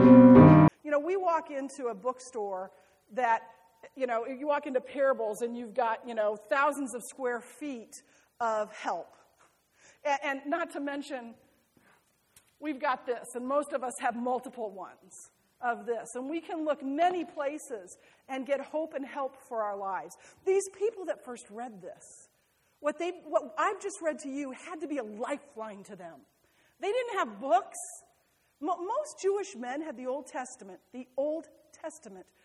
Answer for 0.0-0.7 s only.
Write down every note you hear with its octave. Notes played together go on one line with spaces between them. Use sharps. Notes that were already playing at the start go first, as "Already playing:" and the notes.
Already playing: B2 G3 C4
G2 D#3 G3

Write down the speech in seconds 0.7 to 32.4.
You know, we walk into a bookstore that, you know, you walk into parables and you've got, you know, thousands of square feet of help. And, not to mention, we've got this, and most of us have multiple ones of this. And we can look many places and get hope and help for our lives. These people that first read this, what, they, what I've just read to you had to be a lifeline to them. They didn't have books. Most Jewish men had the Old Testament, the Old Testament